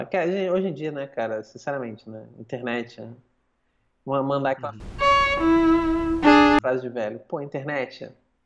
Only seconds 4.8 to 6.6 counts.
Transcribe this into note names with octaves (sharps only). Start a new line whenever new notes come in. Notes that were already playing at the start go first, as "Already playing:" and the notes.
C#5
E4
D4 G#4